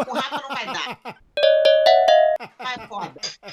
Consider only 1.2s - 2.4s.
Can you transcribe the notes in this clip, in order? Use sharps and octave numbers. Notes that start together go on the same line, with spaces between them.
D5
C#5 D#5
C#5 D#5
E5 F#5
D#5 F5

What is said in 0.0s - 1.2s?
com o Rafa não vai dar.